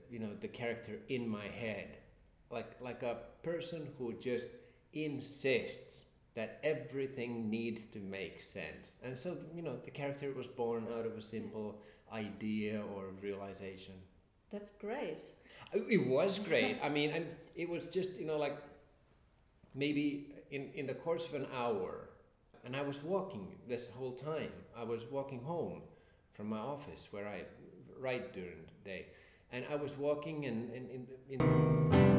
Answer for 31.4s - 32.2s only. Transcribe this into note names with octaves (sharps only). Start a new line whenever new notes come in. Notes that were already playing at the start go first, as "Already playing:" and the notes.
Already playing: D2 C3 D#3 B3
F2 C3 G3 B3 D4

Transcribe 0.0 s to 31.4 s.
you know the character in my head, like like a person who just insists that everything needs to make sense. And so you know, the character was born out of a simple idea or realization. That's great. It was great. I mean, and it was just you know like maybe in in the course of an hour, and I was walking this whole time. I was walking home from my office where I write during the day, and I was walking, and, and in the, in